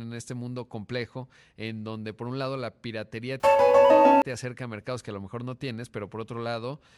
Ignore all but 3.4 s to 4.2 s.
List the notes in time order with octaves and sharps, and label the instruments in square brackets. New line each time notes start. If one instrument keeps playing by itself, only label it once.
[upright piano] C#5 [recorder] A5
[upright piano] B4 [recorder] G#5
[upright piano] C#5 [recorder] A5
[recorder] B5
[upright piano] D#4 [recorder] A5
[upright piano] C#4